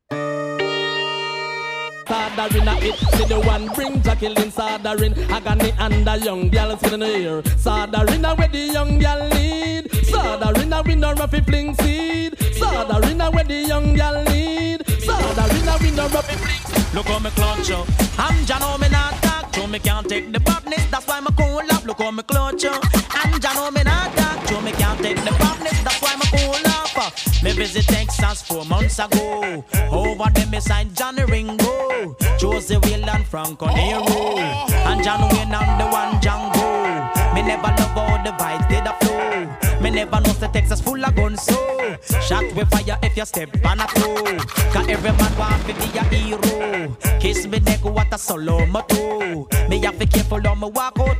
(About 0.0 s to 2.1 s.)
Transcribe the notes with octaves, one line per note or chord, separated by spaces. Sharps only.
D3 D#5
G4 A#4